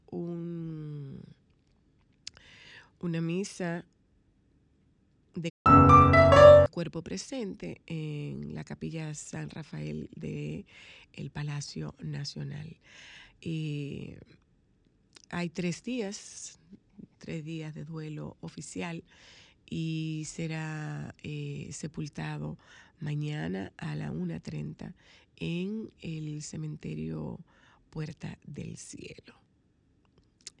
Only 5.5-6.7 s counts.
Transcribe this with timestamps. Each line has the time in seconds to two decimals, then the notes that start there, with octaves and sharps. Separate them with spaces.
5.66 F#1 E2 C#3 E6
5.89 D6
6.13 E5
6.32 C#5
6.36 D5